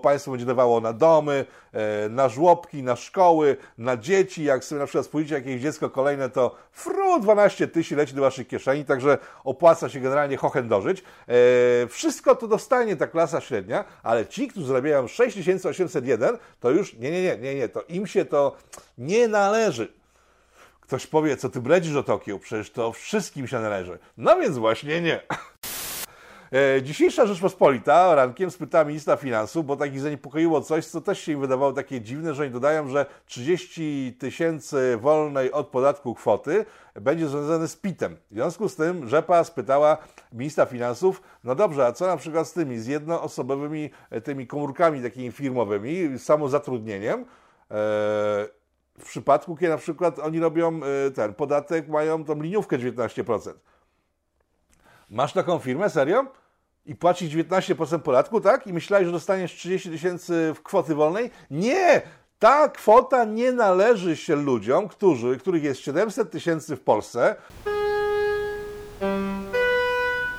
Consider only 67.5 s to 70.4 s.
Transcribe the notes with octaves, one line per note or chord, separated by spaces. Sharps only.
G#4
G3
B4